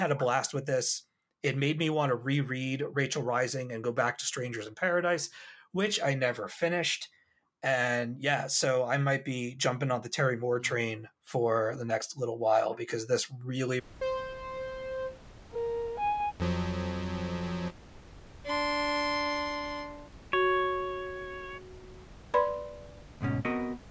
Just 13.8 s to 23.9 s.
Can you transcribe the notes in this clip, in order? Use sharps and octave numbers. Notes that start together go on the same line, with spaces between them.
C5
A#4
G#5
F2 F3 F#3
D4 C6
F#4 C#5
B4 D5 B5 C6
D2 G#2 B2 C#4
B3 C4 F#4 A#4 D#5